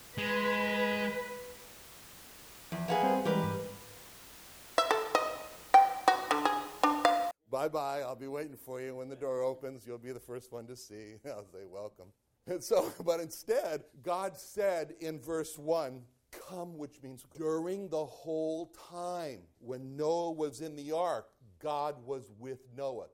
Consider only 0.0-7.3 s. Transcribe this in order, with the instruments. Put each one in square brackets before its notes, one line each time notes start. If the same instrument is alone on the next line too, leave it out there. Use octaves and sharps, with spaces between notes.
[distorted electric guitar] G#3 [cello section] B4
[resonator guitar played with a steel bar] E2 [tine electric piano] F3
[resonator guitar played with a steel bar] A#3 B3 G#4
[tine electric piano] G3 C4 C5
[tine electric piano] E3 G3 G#3 [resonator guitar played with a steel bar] G4 A#4 B4
[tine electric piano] G#2
[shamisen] E5
A4
D#5
G5
F#4
D3
G#4
D4
F5